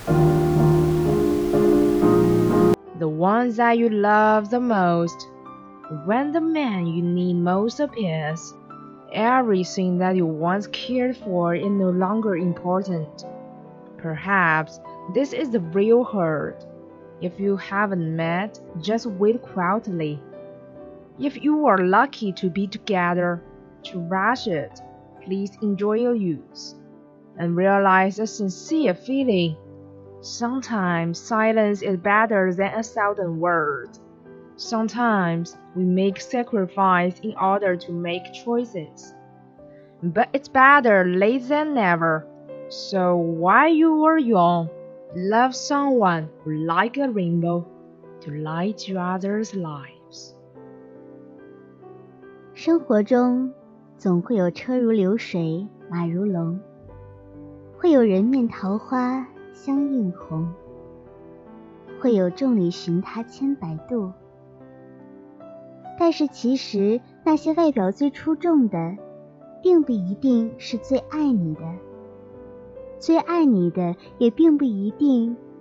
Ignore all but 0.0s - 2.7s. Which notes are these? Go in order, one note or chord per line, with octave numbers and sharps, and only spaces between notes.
D#2 D#3 A#3 D4 F4
D#2 D#3 A#3 D4 F4
D3 G#3 D4 F4
D3 G#3 D4 F4
A#2 F3 G#3 D#4
A#2 F3 G#3 D#4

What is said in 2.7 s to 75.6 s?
The ones that you love the most. When the man you need most appears, Everything that you once cared for is no longer important. Perhaps this is the real hurt. If you haven't met, just wait quietly. If you are lucky to be together, cherish it, please enjoy your youth and realize a sincere feeling. Sometimes silence is better than a thousand words. Sometimes we make sacrifice in order to make choices. But it's better late than never. So while you are young, love someone who like a rainbow to light your others' lives. 生活中总会有车如流水，马如龙，会有人面桃花相映红，会有众里寻他千百度。但是其实那些外表最出众的，并不一定是最爱你的；最爱你的，也并不一定